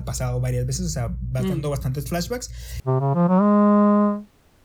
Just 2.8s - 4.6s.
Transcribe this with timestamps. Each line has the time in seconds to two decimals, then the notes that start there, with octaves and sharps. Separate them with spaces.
2.87 C3
3.00 C#3
3.15 F3
3.28 F#3
3.41 G#3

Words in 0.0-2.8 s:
pasado varias veces, o sea, va Mm. dando bastantes flashbacks.